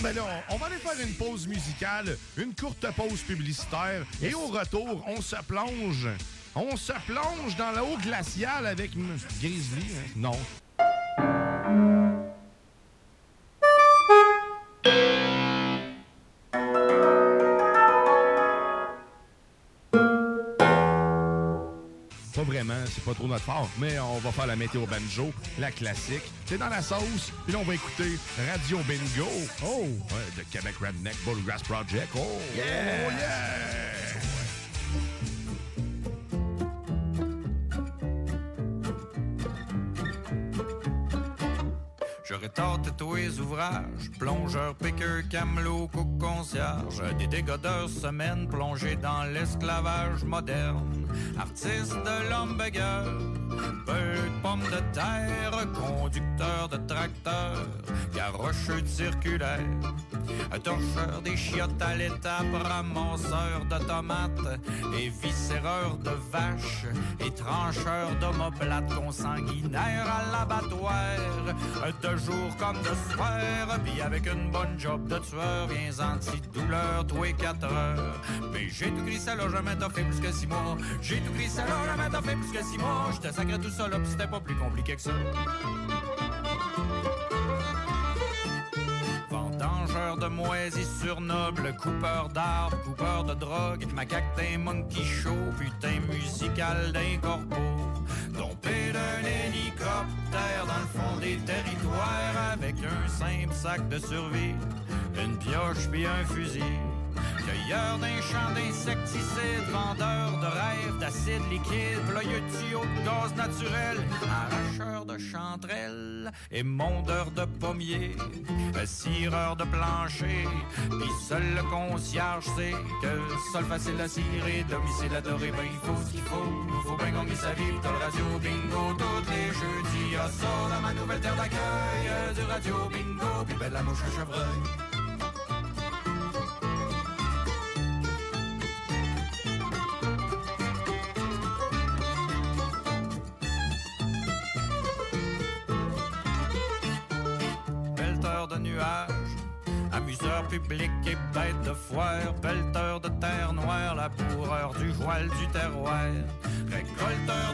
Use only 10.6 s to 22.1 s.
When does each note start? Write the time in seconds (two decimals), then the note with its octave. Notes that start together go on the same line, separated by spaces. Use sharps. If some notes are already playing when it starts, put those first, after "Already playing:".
10.79 F5
11.18 D#1 C#4 D4
11.64 G2 G#3
13.63 D5
13.78 D6
14.09 G#4
14.85 G3 C4 B4
16.53 B2
16.74 E5
16.89 F#2
17.03 D#4
17.40 A#4
17.59 G#4
17.74 A4
17.88 B4
18.06 C#4
18.37 G#4
19.93 A#3
20.60 E2